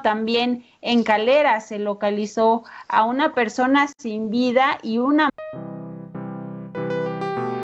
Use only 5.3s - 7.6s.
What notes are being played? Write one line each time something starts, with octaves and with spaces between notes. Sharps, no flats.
D#5
C3 E3 G3
C3 E3 G3
C3 E3 G3 B4
B4
G4
G4
B2 A3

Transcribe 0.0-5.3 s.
también en Calera se localizó a una persona sin vida y una